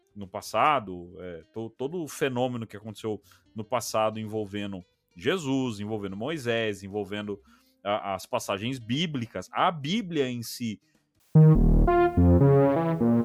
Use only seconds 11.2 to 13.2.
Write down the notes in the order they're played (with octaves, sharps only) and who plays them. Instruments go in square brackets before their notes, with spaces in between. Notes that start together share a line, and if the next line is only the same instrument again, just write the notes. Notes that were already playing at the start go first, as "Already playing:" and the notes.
[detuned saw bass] D#3
D#1
F4
F2
C#3
E3
A#2